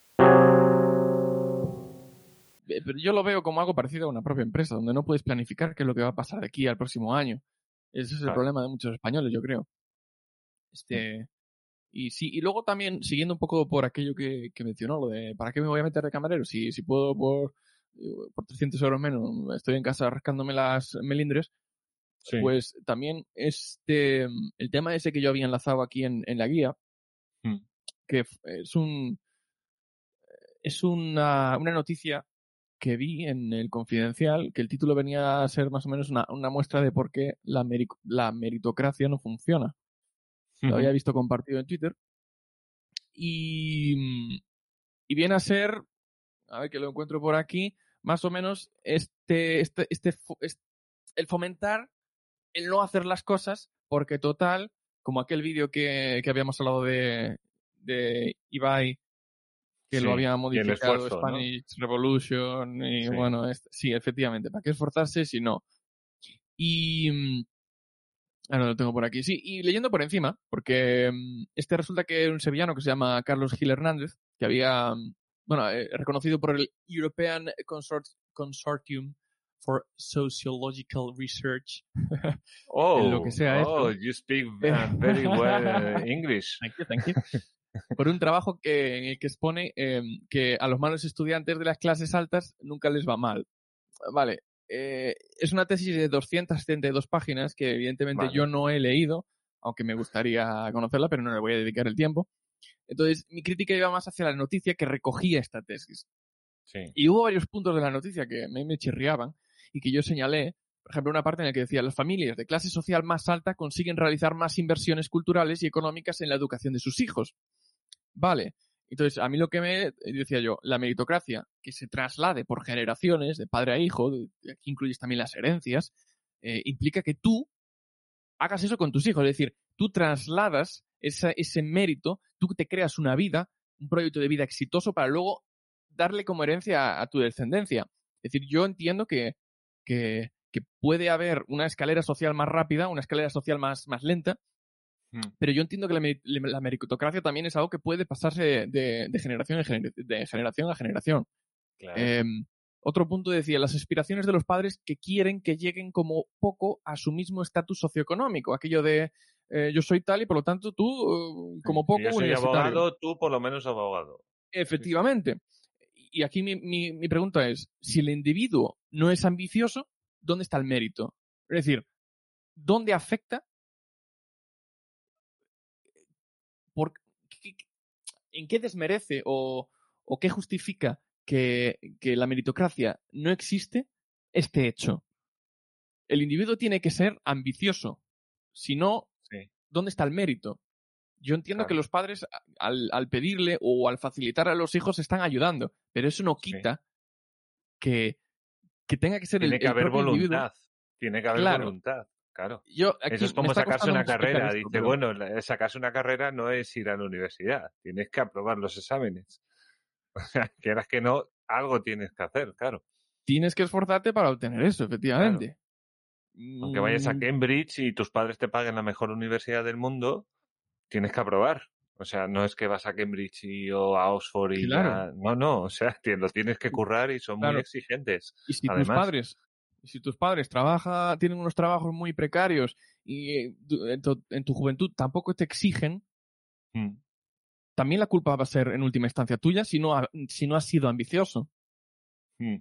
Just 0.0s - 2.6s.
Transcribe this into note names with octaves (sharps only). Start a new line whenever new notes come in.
C3 F#3 G#4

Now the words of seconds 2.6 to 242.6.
Eh, Pero yo lo veo como algo parecido a una propia empresa, donde no puedes planificar qué es lo que va a pasar de aquí al próximo año. Ese es el Claro. problema de muchos españoles, yo creo. Este, y sí, y luego también, siguiendo un poco por aquello que, que mencionó, lo de ¿para qué me voy a meter de camarero? Si, si puedo por, por 300 euros menos, estoy en casa rascándome las melindres, Sí. pues también este, el tema ese que yo había enlazado aquí en, en la guía, Hmm. Que es un, es una, una noticia que vi en el Confidencial, que el título venía a ser más o menos una, una muestra de por qué la, meri- la meritocracia no funciona. Lo había visto compartido en Twitter. Y, y viene a ser, a ver que lo encuentro por aquí, más o menos este, este, este, fo- es- el fomentar el no hacer las cosas, porque total, como aquel vídeo que, que habíamos hablado de, de Ibai, que Sí, lo había modificado esfuerzo, ¿no? Spanish Revolution, y Sí. bueno, es- sí, efectivamente, ¿para qué esforzarse si no? Y, mm, ahora lo tengo por aquí, sí, y leyendo por encima, porque mm, este resulta que es un sevillano que se llama Carlos Gil Hernández, que había, mm, bueno, eh, reconocido por el European Consort- Consortium for Sociological Research. Oh, lo que sea oh, esto. you speak uh, very well English. Thank you, thank you. Por un trabajo que, en el que expone eh, que a los malos estudiantes de las clases altas nunca les va mal. Vale. eh, es una tesis de 272 páginas que evidentemente Vale. yo no he leído, aunque me gustaría conocerla, pero no le voy a dedicar el tiempo. Entonces, mi crítica iba más hacia la noticia que recogía esta tesis. Sí. Y hubo varios puntos de la noticia que me, me chirriaban y que yo señalé. Por ejemplo, una parte en la que decía, las familias de clase social más alta consiguen realizar más inversiones culturales y económicas en la educación de sus hijos. Vale. Entonces, a mí lo que me decía yo, la meritocracia que se traslade por generaciones, de padre a hijo, aquí incluyes también las herencias, eh, implica que tú hagas eso con tus hijos. Es decir, tú trasladas ese mérito, tú te creas una vida, un proyecto de vida exitoso para luego darle como herencia a, tu descendencia. Es decir, yo entiendo que, que, que puede haber una escalera social más rápida, una escalera social más, más lenta. Pero yo entiendo que la, meri- la meritocracia también es algo que puede pasarse de, de generación, en gener- de generación a generación. Claro. Eh, otro punto decía, las aspiraciones de los padres que quieren que lleguen como poco a su mismo estatus socioeconómico. Aquello de eh, yo soy tal y por lo tanto tú eh, como poco yo soy abogado, tú por lo menos abogado. Efectivamente. Y aquí mi, mi, mi pregunta es, si el individuo no es ambicioso, ¿dónde está el mérito? Es decir, ¿dónde afecta? Por, qué- qué- ¿En qué desmerece o, o qué justifica que, que la meritocracia no existe este hecho? El individuo tiene que ser ambicioso. Si no, Sí. ¿dónde está el mérito? Yo entiendo Claro. que los padres al, al pedirle o al facilitar a los hijos están ayudando, pero eso no Sí. quita que, que tenga que ser el, Tiene que el haber propio individuo. voluntad. Tiene que haber Claro. voluntad. Claro. Yo, aquí Eso es como sacarse una carrera. esto, Dice, pero- bueno, sacarse una carrera no es ir a la universidad. Tienes que aprobar los exámenes. O sea, quieras que no, algo tienes que hacer, claro. Tienes que esforzarte para obtener eso, efectivamente. Aunque vayas a Mm, Cambridge y tus padres te paguen la mejor universidad del mundo, tienes que aprobar. O sea, no es que vas a Cambridge y, o a Oxford y Claro. ya- No, no, o sea, lo tienes que currar y son Claro. muy exigentes. Y si tus Además- padres, y si tus padres trabaja, tienen unos trabajos muy precarios y eh, en tu, en tu juventud tampoco te exigen, Mm. también la culpa va a ser en última instancia tuya si no, ha- si no has sido ambicioso. Mm.